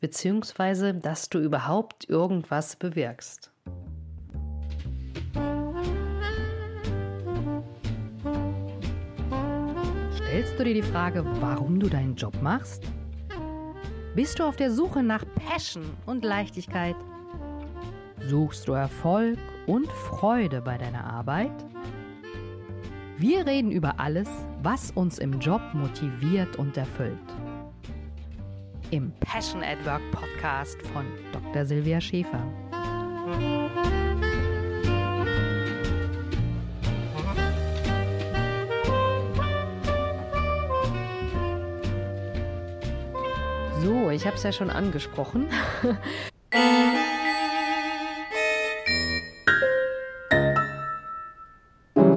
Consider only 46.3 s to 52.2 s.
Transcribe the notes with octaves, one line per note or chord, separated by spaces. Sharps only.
A#3 B3 A4 B6 F#7
D#4 G#5 A5
B6
A4 D#5
E2 A#6 D7
F6 G6 G#6 A#6
C5
C#2 D#5 A6 A#6
E6
C#3 E3 F#3 G3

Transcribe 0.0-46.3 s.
beziehungsweise dass du überhaupt irgendwas bewirkst. Stellst du dir die Frage, warum du deinen Job machst? Bist du auf der Suche nach Passion und Leichtigkeit? Suchst du Erfolg und Freude bei deiner Arbeit? Wir reden über alles, was uns im Job motiviert und erfüllt. Im Passion at Work Podcast von Dr. Silvia Schäfer. So, ich habe es ja schon angesprochen.